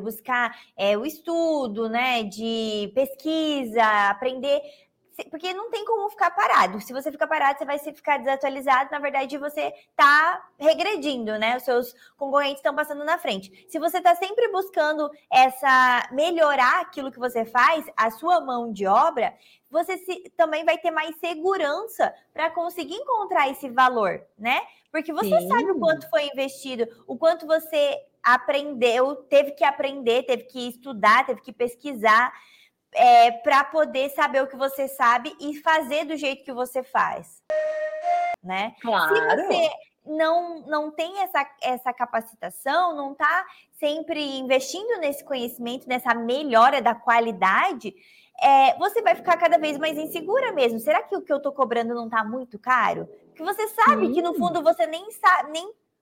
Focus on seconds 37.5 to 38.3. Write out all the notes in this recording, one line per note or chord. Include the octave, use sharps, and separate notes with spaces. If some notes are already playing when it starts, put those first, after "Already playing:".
Already playing: D#5
F5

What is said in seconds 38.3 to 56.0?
né? Claro. Se você não, não tem essa, essa capacitação, não está sempre investindo nesse conhecimento, nessa melhora da qualidade, é, você vai ficar cada vez mais insegura mesmo. Será que o que eu estou cobrando não está muito caro? Porque você sabe que no fundo você nem sabe, nem